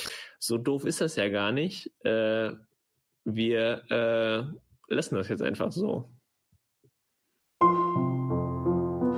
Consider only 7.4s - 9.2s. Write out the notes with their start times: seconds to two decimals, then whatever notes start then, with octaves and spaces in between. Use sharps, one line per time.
7.61 F3 C6
7.95 C3
8.30 F2
8.66 F3
9.01 B3